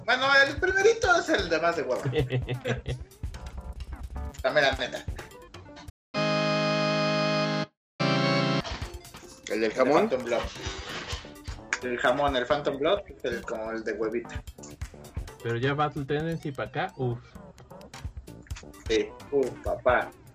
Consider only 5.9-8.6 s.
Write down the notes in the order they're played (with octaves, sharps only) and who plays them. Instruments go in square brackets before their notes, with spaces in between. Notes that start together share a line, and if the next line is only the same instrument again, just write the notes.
[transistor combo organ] D#3 G#3 C4 D#5
C#3 E3 G3 C4 D5
C#5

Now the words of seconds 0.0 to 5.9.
Bueno, el primerito es el de más de huevo. La mera neta.